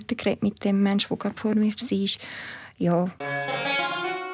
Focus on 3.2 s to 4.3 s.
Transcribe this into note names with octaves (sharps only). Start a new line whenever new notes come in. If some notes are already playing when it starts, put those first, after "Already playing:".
Already playing: C#3
C4
A#3
C#4
F4
F4
F#4